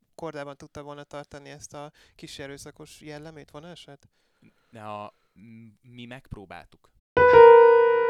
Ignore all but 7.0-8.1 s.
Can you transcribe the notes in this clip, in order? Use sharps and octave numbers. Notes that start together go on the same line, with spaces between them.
B4
A#4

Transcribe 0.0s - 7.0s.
kordában tudta volna tartani ezt a kis erőszakos jellemét, vonását? A, mi megpróbáltuk.